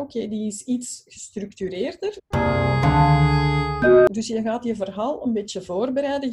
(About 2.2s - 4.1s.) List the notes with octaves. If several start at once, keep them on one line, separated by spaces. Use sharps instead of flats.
C2 F#2 C3 A#3 G#4
C#2 D3 D#3 F5 C6
B3 F#4 D#5 D#6 G6